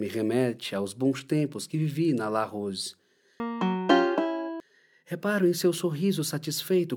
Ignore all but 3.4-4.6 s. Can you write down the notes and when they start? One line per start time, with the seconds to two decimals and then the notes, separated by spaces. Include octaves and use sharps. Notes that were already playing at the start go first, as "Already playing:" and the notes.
Already playing: A#3
3.61 F#3
3.89 C#4 F4 G4
4.18 E4